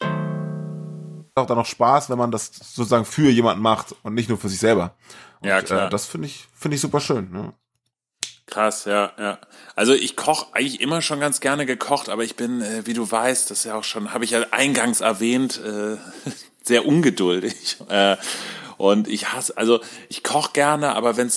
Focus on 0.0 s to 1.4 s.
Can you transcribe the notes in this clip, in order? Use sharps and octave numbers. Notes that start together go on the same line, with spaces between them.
D#3 F#3 A3 C5